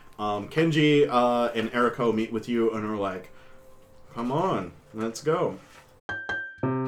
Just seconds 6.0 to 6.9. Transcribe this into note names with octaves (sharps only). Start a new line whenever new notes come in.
G6
G6
C3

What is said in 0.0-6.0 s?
Um, Kenji uh, and Eriko meet with you and are like, "Come on, let's go."